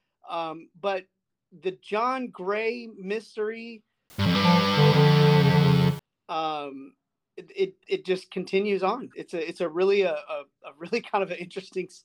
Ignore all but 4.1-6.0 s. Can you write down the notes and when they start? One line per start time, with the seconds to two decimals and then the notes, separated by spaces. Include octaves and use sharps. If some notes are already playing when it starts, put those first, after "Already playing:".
4.19 G2
4.27 F2
4.35 G2
4.43 F3
4.76 D3
4.93 F2 D3
5.43 C#3
5.52 D3
5.63 C#3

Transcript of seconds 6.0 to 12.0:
um, it, it, it just continues on. It's a it's a really a, a, a really kind of an interesting